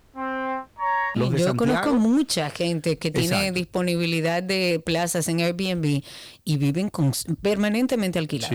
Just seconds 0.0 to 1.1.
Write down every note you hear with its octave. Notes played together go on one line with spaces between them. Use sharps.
C4
C#5 A#5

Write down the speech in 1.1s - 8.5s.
Los de Yo Santiago, conozco mucha gente que tiene Exacto. disponibilidad de plazas en Airbnb y viven con- permanentemente alquilados.